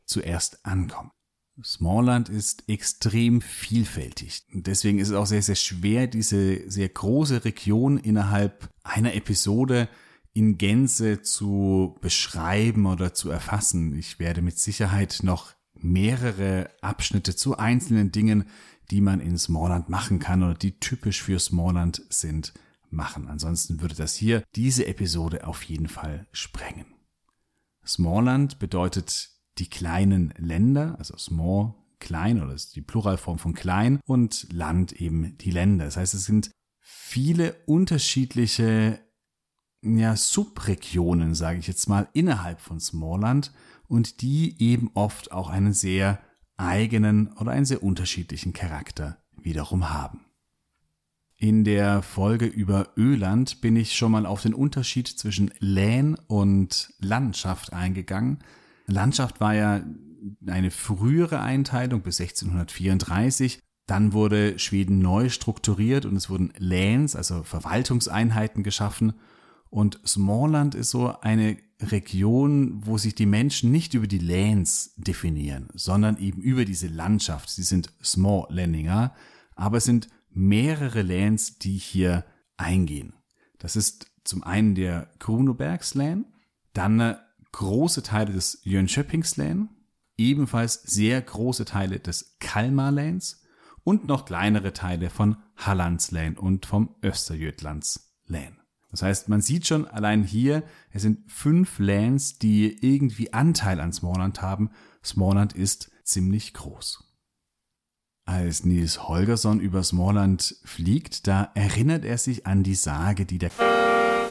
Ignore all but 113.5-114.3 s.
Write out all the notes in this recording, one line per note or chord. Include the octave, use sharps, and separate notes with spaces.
F2 G3 A#3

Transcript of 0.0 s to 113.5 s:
zuerst ankommen. Smallland ist extrem vielfältig. Deswegen ist es auch sehr, sehr schwer, diese sehr große Region innerhalb einer Episode in Gänze zu beschreiben oder zu erfassen. Ich werde mit Sicherheit noch mehrere Abschnitte zu einzelnen Dingen, die man in Smallland machen kann oder die typisch für Smallland sind, machen. Ansonsten würde das hier diese Episode auf jeden Fall sprengen. Smallland bedeutet die kleinen Länder, also small, klein oder ist die Pluralform von klein und Land eben die Länder. Das heißt, es sind viele unterschiedliche ja, Subregionen, sage ich jetzt mal, innerhalb von Smallland und die eben oft auch einen sehr eigenen oder einen sehr unterschiedlichen Charakter wiederum haben. In der Folge über Öland bin ich schon mal auf den Unterschied zwischen Län und Landschaft eingegangen. Landschaft war ja eine frühere Einteilung bis 1634. Dann wurde Schweden neu strukturiert und es wurden Läns, also Verwaltungseinheiten geschaffen. Und Smallland ist so eine Region, wo sich die Menschen nicht über die Läns definieren, sondern eben über diese Landschaft. Sie sind Smallländinger, aber es sind mehrere Läns, die hier eingehen. Das ist zum einen der Kronobergslän, dann große Teile des Jönköpingslän, ebenfalls sehr große Teile des Kalmarläns und noch kleinere Teile von Hallandslän und vom Östergötlandslän. Das heißt, man sieht schon allein hier, es sind fünf Läns, die irgendwie Anteil an Smallland haben. Smallland ist ziemlich groß. Als Nils Holgersson über Smallland fliegt, da erinnert er sich an die Sage, die der